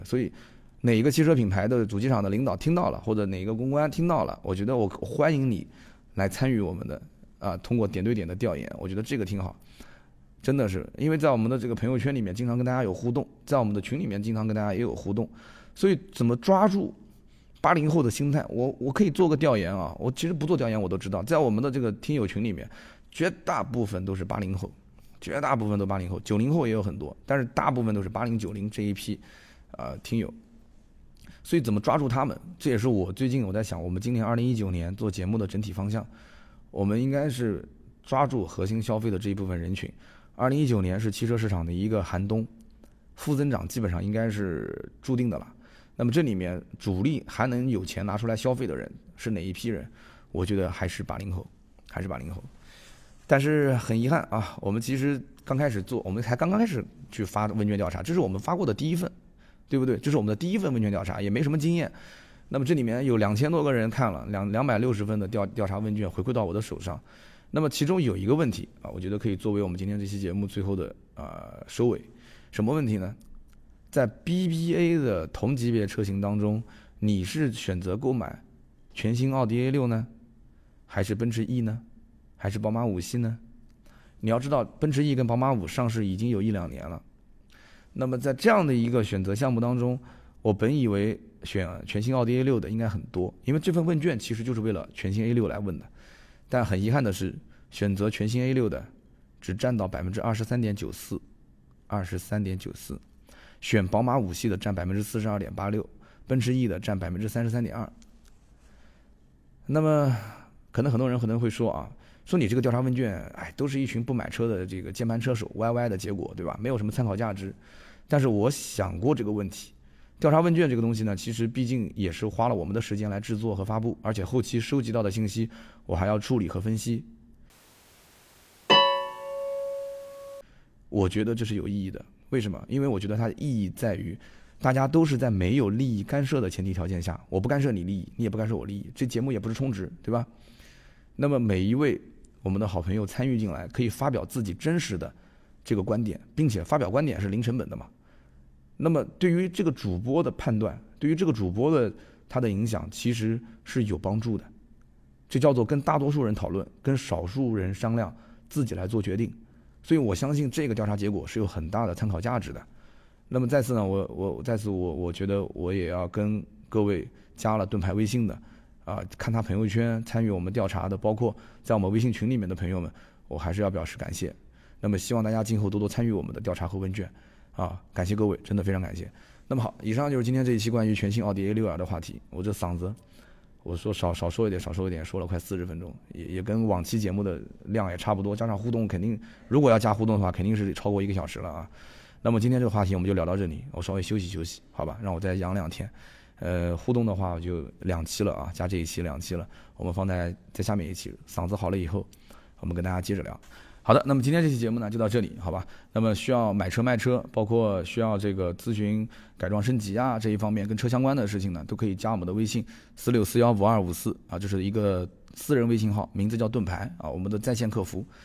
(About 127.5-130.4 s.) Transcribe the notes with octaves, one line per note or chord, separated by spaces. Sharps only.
C#5 A5 B5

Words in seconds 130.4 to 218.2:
我觉得这是有意义的。为什么？因为我觉得它的意义在于。大家都是在没有利益干涉的前提条件下，我不干涉你利益，你也不干涉我利益，这节目也不是充值，对吧？那么每一位我们的好朋友参与进来，可以发表自己真实的这个观点，并且发表观点是零成本的嘛？那么对于这个主播的判断，对于这个主播的他的影响，其实是有帮助的。这叫做跟大多数人讨论，跟少数人商量，自己来做决定。所以我相信这个调查结果是有很大的参考价值的。那么再次呢，我我再次我我觉得我也要跟各位加了盾牌微信的，啊，看他朋友圈参与我们调查的，包括在我们微信群里面的朋友们，我还是要表示感谢。那么希望大家今后多多参与我们的调查和问卷，啊，感谢各位，真的非常感谢。那么好，以上就是今天这一期关于全新奥迪 A6L 的话题。我这嗓子，我说少少说一点，少说一点，说了快四十分钟，也也跟往期节目的量也差不多，加上互动肯定，如果要加互动的话，肯定是超过一个小时了啊。那么今天这个话题我们就聊到这里，我稍微休息休息，好吧，让我再养两天。呃，互动的话我就两期了啊，加这一期两期了，我们放在在下面一期。嗓子好了以后，我们跟大家接着聊。好的，那么今天这期节目呢就到这里，好吧。那么需要买车卖车，包括需要这个咨询改装升级啊这一方面跟车相关的事情呢，都可以加我们的微信四六四幺五二五四啊，这是一个私人微信号，名字叫盾牌啊，我们的在线客服，